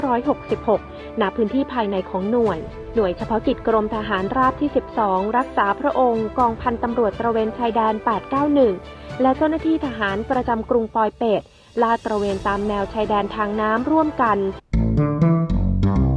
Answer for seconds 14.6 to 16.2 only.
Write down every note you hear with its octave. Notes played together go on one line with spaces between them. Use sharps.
A1
D3
E3
F#1
G2
C2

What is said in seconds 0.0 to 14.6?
2566 ณ พื้นที่ภายในของหน่วย หน่วยเฉพาะกิจกรมทหารราบที่ 12 รักษาพระองค์ กองพันตำรวจตระเวนชายแดน 891 และเจ้าหน้าที่ทหารประจำกรุงปอยเปต ลาดตระเวนตามแนวชายแดนทางน้ำร่วมกัน